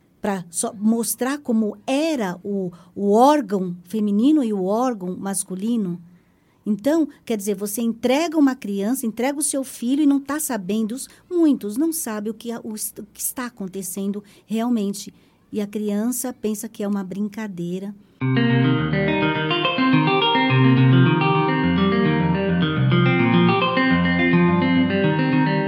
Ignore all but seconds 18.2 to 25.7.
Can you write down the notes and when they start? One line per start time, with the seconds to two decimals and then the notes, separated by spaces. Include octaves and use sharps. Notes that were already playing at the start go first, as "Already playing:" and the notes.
18.21 C3
18.37 A#3
18.50 C3
18.64 D#3
18.79 D#2
18.93 G3
19.08 D#4
19.22 D#3
19.35 D#3
19.51 F4
19.65 C5
19.78 C4
19.93 D#3
20.07 G4
20.22 A#4
20.35 C4
20.50 C3
20.64 A#3
20.77 C3
20.93 F3
21.06 D#3
21.21 G4
21.35 D#3
21.48 C4
21.63 F2
21.78 G3
21.92 A#3
22.05 D#3
22.20 F2
22.35 G3
22.49 F2
22.62 D#3
22.77 C2
22.92 F3
23.06 C4
23.19 A#2
23.34 F3
23.49 G4
23.62 C5
23.77 C4
23.91 F2
24.05 C4
24.19 F4
24.33 F3
24.48 G2
24.62 C4
24.75 G2
24.90 G3
25.04 D#3
25.19 C4
25.33 D#3
25.46 G3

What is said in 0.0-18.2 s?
para mostrar como era o, o órgão feminino e o órgão masculino. Então, quer dizer, você entrega uma criança, entrega o seu filho e não está sabendo, muitos não sabem o que, o, o que está acontecendo realmente. E a criança pensa que é uma brincadeira,